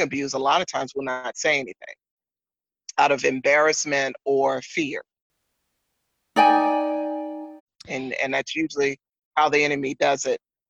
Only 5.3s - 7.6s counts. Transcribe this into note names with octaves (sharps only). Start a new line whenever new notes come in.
D#4 D5 G5 G#5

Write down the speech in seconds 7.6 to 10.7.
and and that's usually how the enemy does it.